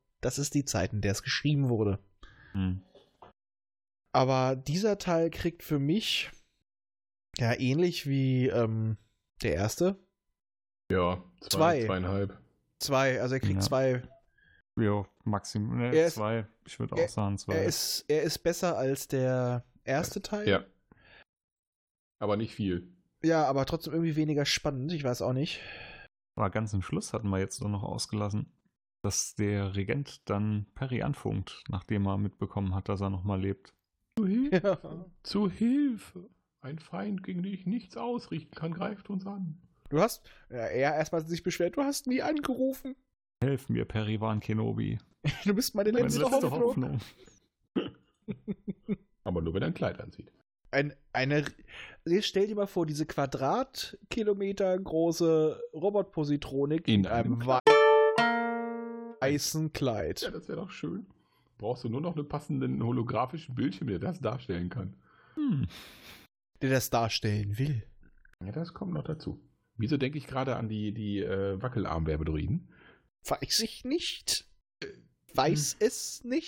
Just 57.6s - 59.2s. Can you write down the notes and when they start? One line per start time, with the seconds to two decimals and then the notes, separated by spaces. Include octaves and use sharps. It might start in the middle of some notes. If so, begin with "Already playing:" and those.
57.67 A4 D5
58.18 A#3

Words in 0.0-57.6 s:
das ist die Zeit, in der es geschrieben wurde. Hm. Aber dieser Teil kriegt für mich ja ähnlich wie ähm, der erste. Ja, Zwei. zwei, zweieinhalb. Zwei, also er kriegt Ja. zwei. Ja, Maximum, ne, Er ist- zwei. Ich würde auch sagen zwei. Er ist, er ist besser als der erste Teil. Ja. Aber nicht viel. Ja, aber trotzdem irgendwie weniger spannend. Ich weiß auch nicht. Aber ganz im Schluss hatten wir jetzt nur noch ausgelassen, dass der Regent dann Perry anfunkt, nachdem er mitbekommen hat, dass er nochmal lebt. Zu Hilfe. Ja. Zu Hilfe. Ein Feind, gegen den ich nichts ausrichten kann, greift uns an. Du hast, ja, er erstmal sich beschwert, du hast nie angerufen. Helf mir, Perry Van Kenobi. Du bist meine Meine letzte, Hoffnung. Aber nur, wenn er ein Kleid anzieht. Ein, eine, stell dir mal vor, diese Quadratkilometer große Robotpositronik In in einem einem Kleid.